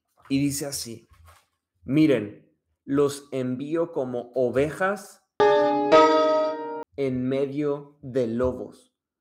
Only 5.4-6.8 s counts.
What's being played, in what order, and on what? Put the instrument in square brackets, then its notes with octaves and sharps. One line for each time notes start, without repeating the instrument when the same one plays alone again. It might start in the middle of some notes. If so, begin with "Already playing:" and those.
Already playing: [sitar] D4 [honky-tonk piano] G#4
[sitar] D#4 [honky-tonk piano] A#4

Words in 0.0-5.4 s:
Y dice así, miren, los envío como ovejas